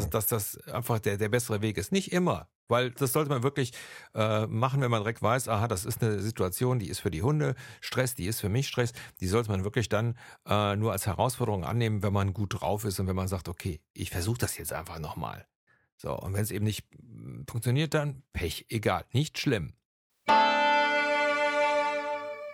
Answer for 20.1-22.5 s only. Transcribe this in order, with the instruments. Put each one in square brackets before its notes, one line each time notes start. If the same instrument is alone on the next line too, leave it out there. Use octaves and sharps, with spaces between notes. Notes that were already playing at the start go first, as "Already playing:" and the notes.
[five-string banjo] A3 C4 G#4 [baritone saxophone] D4 [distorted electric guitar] A4 [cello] D5